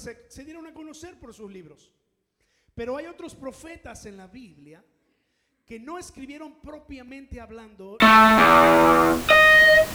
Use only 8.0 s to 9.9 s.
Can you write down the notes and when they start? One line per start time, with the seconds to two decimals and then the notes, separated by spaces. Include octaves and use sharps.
8.02 A3
8.38 E2
9.30 D#5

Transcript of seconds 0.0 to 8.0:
se, se dieron a conocer por sus libros. Pero hay otros profetas en la Biblia que no escribieron propiamente hablando